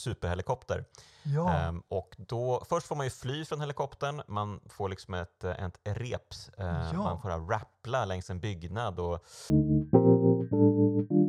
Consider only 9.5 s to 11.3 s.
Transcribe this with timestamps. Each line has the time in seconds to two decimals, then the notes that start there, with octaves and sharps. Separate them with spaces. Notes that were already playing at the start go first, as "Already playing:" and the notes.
Already playing: D2 D3 A3 D#4
9.93 A#2 F3 C4 G4 A#4
10.51 A2 G3 D4 A4
11.10 D#3 G3 D4 F4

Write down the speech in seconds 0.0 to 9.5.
superhelikopter. Ja, Ehm, och då, först får man ju fly från helikoptern, man får liksom ett, ett rep, eh, Ja. man får rappla längs en byggnad och